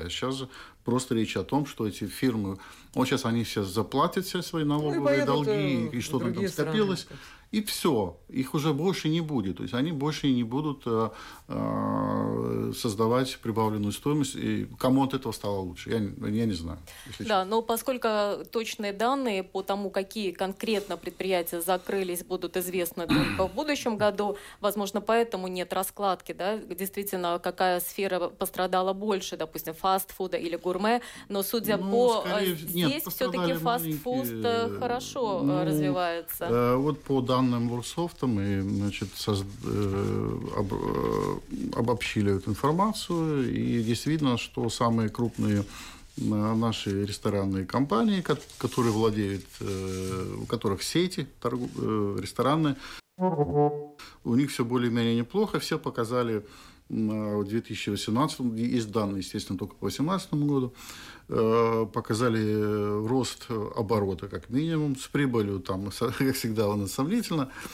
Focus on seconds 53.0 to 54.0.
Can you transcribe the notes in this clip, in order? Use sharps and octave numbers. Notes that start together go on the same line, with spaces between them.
F#3
E3
D3
F2
D3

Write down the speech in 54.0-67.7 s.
у них все более-менее неплохо, все показали в 2018, есть данные, естественно, только по 2018 году, Э, показали э, рост оборота как минимум, с прибылью там, как всегда, он сомнительно,